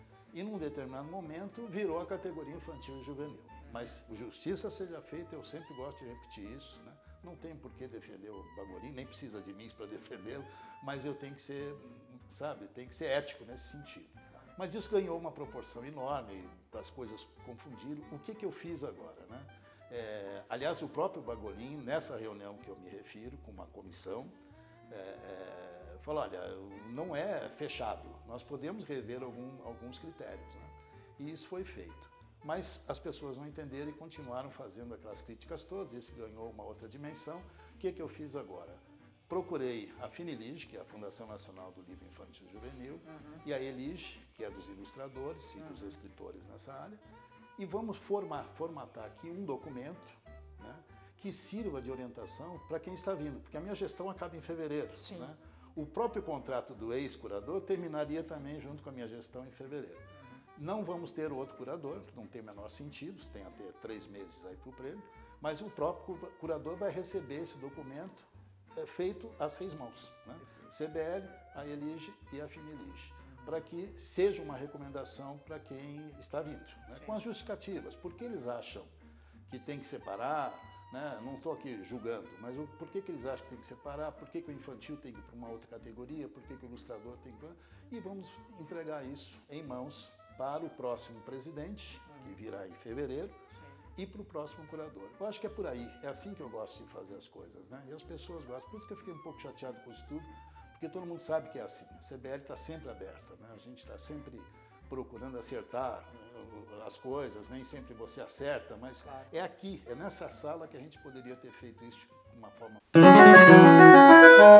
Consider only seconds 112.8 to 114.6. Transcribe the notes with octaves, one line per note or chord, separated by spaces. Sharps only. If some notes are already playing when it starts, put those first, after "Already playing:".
E3
F#3 C#4
G#3
F#4
G#3
F#3 C#5
E3 F#3
C#4
F#4
C#4
E4
B4
G#3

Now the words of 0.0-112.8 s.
e, num determinado momento, virou a categoria infantil e juvenil. Mas justiça seja feita, eu sempre gosto de repetir isso. Né? Não tem por que defender o Bagolin, nem precisa de mim para defendê-lo, mas eu tenho que ser, sabe, tem que ser ético nesse sentido. Mas isso ganhou uma proporção enorme, as coisas confundiram. O que, que eu fiz agora? Né? É, aliás, o próprio Bagolin, nessa reunião que eu me refiro, com uma comissão, é, é, falou: olha, não é fechado, nós podemos rever algum, alguns critérios. Né? E isso foi feito. Mas as pessoas não entenderam e continuaram fazendo aquelas críticas todas, isso ganhou uma outra dimensão. O que, que eu fiz agora? Procurei a Finilige, que é a Fundação Nacional do Livro Infantil e Juvenil, uhum. e a Elige, que é dos ilustradores e uhum. dos escritores nessa área, e vamos formar, formatar aqui um documento né, que sirva de orientação para quem está vindo, porque a minha gestão acaba em fevereiro. Sim. Né? O próprio contrato do ex-curador terminaria também junto com a minha gestão em fevereiro. Não vamos ter outro curador, não tem o menor sentido, você tem até três meses aí para o prêmio, mas o próprio curador vai receber esse documento é, feito a seis mãos. Né? CBL, a Elige e a Finilige para que seja uma recomendação para quem está vindo, né? com as justificativas. Por que eles acham que tem que separar? Né? Não estou aqui julgando, mas o, por que, que eles acham que tem que separar? Por que, que o infantil tem que ir para uma outra categoria? Por que, que o ilustrador tem que. E vamos entregar isso em mãos para o próximo presidente, que virá em fevereiro, e para o próximo curador. Eu acho que é por aí, é assim que eu gosto de fazer as coisas, né? E as pessoas gostam. Por isso que eu fiquei um pouco chateado com isso tudo, porque todo mundo sabe que é assim. A CBL está sempre aberta, né? a gente está sempre procurando acertar eh, as coisas, nem sempre você acerta, mas claro. é aqui, é nessa sala que a gente poderia ter feito isso de uma forma